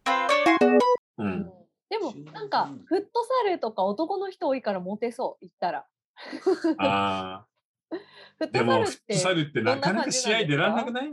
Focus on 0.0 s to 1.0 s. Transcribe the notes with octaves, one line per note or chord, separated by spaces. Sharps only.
C4 F4 B4 G6
D4 C#5 D5
E4 F#4 F5 G#5 C6 G#6
B3 F#4 G#4 D5
B4 B5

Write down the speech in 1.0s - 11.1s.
う。うんんでも、なんか、フットサルとか男の人多いからモテそう、言ったら。あフッあ。でも、トサルって。フットサルってなかなか試合出らんなくない？